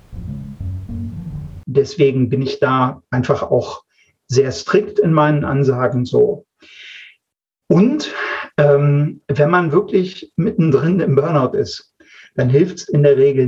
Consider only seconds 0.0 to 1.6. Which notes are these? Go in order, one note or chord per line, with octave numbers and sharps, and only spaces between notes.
A1 F2
C#3 G#3
F#2
F#2 A2 A#3
D#3 F3
F1 C#2 D3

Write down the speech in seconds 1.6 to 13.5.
deswegen bin ich da einfach auch sehr strikt in meinen Ansagen so. Und ähm, wenn man wirklich mittendrin im Burnout ist, dann hilft es in der Regel